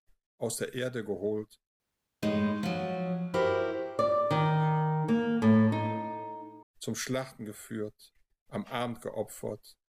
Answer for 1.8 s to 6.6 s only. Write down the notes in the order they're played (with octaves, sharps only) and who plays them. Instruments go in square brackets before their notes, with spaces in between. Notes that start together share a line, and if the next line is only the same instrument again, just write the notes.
[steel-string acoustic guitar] A2 G#3 D#4
F3 F#3
E4 F#4 G4 A#4 C5
[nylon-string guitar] D5
D#3
A#3
A2
D#4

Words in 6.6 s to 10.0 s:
zum Schlachten geführt, am Abend geopfert